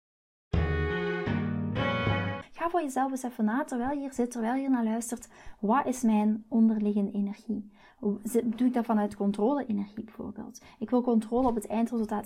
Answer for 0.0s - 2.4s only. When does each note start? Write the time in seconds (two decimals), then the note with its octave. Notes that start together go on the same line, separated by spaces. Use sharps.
0.53 D#2 D3 F#4 G#4
0.90 F3
1.26 G2 D#3 A#3
1.75 F2 A#2 G3 B3 C#4
2.06 G2 F3 G#3